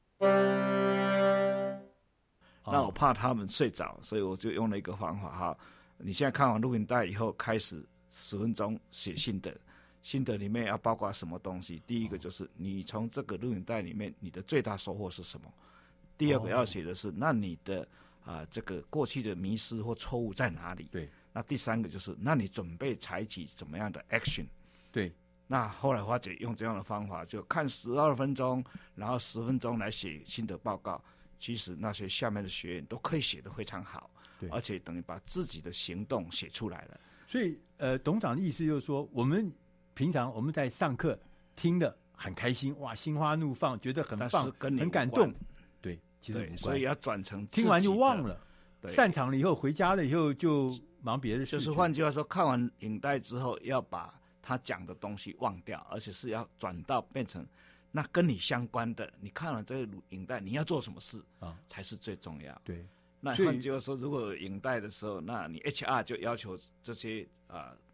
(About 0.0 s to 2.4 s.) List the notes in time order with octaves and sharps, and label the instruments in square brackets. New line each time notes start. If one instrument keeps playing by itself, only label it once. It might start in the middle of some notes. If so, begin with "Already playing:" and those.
[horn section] C3 G3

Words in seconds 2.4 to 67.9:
哦，那我怕他们睡着，所以我就用了一个方法哈，你现在看完录影带以后，开始十分钟写心得。心得里面要包括什么东西？第一个就是你从这个录影带里面，你的最大收获是什么？第二个要写的是，那你的啊、呃、这个过去的迷失或错误在哪里？对。那第三个就是，那你准备采取怎么样的 action？对。那后来花姐用这样的方法，就看十二分钟，然后十分钟来写心得报告。其实那些下面的学员都可以写得非常好，对，而且等于把自己的行动写出来了。所以，呃，董事长的意思就是说，我们。平常我们在上课听的很开心，哇，心花怒放，觉得很棒，很感动。对，其实所以要转成听完就忘了，散场了以后回家了以后就忙别的事。就是换句话说，看完影带之后要把他讲的东西忘掉，而且是要转到变成那跟你相关的。你看了这个影带，你要做什么事啊？才是最重要。对，那换句话说，如果有影带的时候，那你 HR 就要求这些啊、呃、